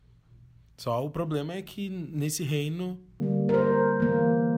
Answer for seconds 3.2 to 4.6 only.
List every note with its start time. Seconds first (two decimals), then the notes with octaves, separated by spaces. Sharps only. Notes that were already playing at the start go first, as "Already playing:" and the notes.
Already playing: D3 G3 A#3
3.49 A#4
3.54 C5
4.00 E3 A#3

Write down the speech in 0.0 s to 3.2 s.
Só o problema é que nesse reino